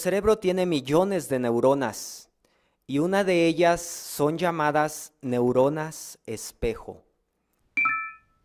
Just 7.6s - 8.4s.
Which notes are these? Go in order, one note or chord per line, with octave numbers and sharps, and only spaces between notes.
E6 A6 D7 D#7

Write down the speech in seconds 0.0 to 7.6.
cerebro tiene millones de neuronas y una de ellas son llamadas neuronas espejo.